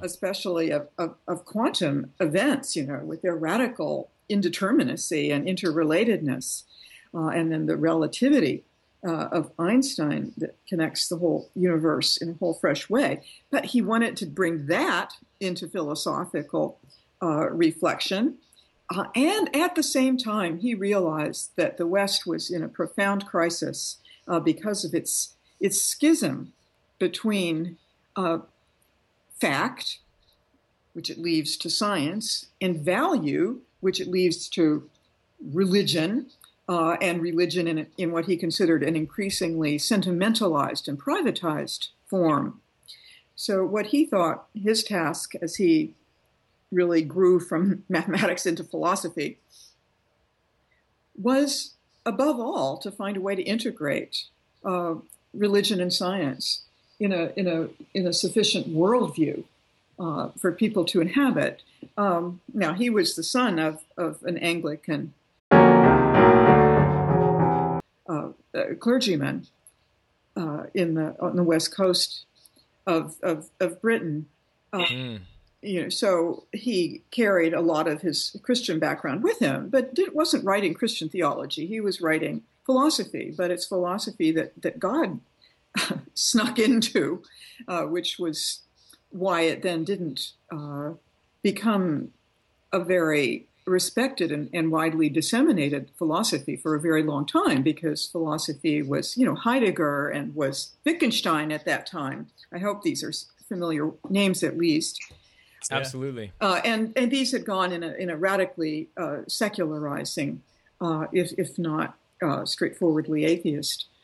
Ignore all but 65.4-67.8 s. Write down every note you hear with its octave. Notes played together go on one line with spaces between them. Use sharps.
F2 D3 F#3 A#3 C#4
C#2 C3 D#3
B1 A2 F#3 A#3
D2 D3 F#3 A3 D4
G1 F#2 D3
E1 E2 C#3 F#3
E2 C3 E3